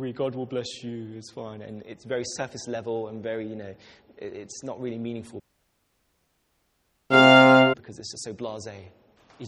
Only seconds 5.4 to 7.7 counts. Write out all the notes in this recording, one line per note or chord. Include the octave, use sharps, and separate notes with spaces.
C3 F5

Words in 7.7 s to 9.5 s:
because it's just so blasé. Is